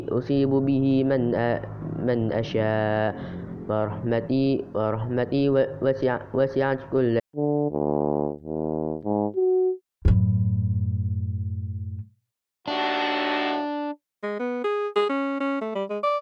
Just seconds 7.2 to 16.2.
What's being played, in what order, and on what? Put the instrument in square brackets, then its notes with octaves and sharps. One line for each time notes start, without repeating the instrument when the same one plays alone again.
[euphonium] D3
D2
D#2
G#2
F#4
[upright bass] F#2 A2
[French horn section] D#2 A2 F#4 [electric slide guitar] D4
[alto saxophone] G#3
B3
G#4
G#4
C#4
C#4
A3
G3
G#3
D5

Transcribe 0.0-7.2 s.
أصيب به من من أشاء. ورحمتي ورحمتي وسع وسعت كل